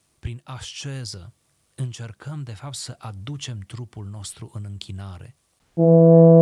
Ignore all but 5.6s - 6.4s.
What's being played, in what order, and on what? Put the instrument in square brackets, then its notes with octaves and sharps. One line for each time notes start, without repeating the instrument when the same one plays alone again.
[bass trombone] E3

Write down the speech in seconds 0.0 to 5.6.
prin asceză, încercăm de fapt să aducem trupul nostru în închinare.